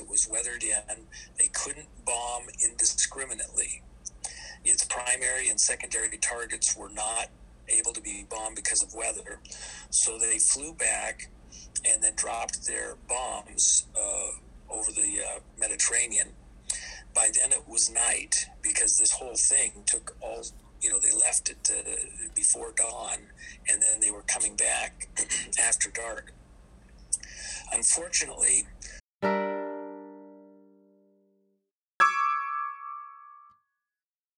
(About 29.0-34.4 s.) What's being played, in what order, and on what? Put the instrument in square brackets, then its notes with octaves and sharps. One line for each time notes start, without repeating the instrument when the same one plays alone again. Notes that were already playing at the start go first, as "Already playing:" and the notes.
[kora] G3 D4 A#4 E5
[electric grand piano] C#6 D6 E6 G#6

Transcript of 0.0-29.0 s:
It was weathered in. They couldn't bomb indiscriminately. Its primary and secondary targets were not able to be bombed because of weather. So they flew back and then dropped their bombs uh, over the uh, Mediterranean. By then it was night because this whole thing took all, you know, they left it uh, before dawn and then they were coming back after dark. Unfortunately,